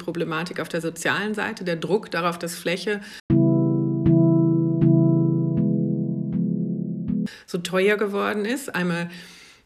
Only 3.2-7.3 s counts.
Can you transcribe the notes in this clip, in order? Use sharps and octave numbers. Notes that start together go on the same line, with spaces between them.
C#3 E3 G3 B3 E4
C#3 E3 G3 B3 E4
C#3 E3 G3 B3 E4
F3 G#3 B3
F3 G#3 B3
F3 G#3 B3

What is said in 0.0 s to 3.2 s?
Problematik auf der sozialen Seite, der Druck darauf, dass Fläche